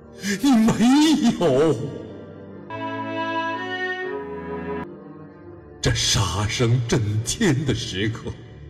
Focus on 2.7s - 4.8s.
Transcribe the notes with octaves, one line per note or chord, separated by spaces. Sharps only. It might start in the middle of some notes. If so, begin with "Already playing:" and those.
Already playing: A2 A3 C#4 E4
E4
F#4
E2 C#3 F#3 B3